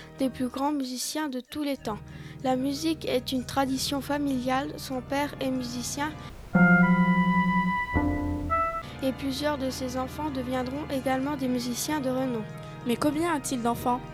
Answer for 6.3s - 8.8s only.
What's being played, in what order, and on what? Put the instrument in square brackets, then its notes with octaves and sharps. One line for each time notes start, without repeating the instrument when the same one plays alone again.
[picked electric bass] F3 F#3 [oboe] F5
[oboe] B5
[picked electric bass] E1 F2 D4
[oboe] E5